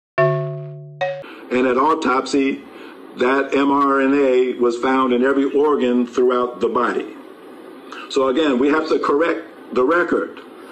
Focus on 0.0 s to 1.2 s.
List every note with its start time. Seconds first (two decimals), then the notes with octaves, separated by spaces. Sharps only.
0.18 D3 F#4 E5
1.01 C#5 F#5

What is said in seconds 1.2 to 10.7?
And at autopsy, that mRNA was found in every organ throughout the body. So again, we have to correct the record.